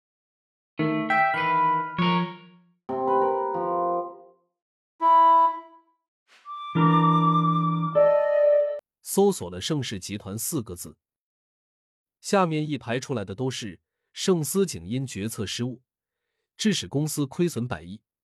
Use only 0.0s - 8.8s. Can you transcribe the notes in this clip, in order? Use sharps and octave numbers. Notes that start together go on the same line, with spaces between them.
D#3 A3
E5 G5
D#3 E3 B4 B5 F6
F3 A#4 C#5
C3
B4
A#4
F3
E4
D6
E3 D4 A#4
A4 D5 D#5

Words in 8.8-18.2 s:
搜索了“盛世集团”四个字。下面一排出来的都是盛思景因决策失误，致使公司亏损百亿，